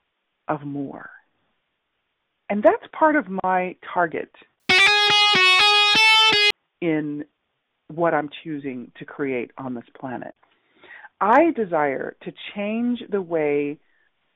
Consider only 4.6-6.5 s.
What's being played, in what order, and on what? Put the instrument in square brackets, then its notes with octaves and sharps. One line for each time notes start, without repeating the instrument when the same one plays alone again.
[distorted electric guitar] F#4
G4
G#4
G#4
F#4
G#4
A4
G#4